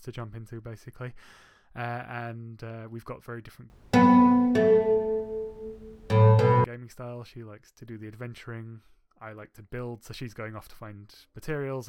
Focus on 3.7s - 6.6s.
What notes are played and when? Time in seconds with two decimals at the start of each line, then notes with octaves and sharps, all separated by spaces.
3.93 B3
4.55 A3
6.10 A2
6.39 B2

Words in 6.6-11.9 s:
gaming styles. She likes to do the adventuring. I like to build, so she's going off to find materials,